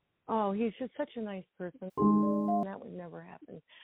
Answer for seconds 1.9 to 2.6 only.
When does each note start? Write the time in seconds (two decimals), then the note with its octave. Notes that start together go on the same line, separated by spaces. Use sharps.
1.97 G#3 D#4 G#4 C6
2.23 D5
2.48 F5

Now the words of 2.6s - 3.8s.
That would never happen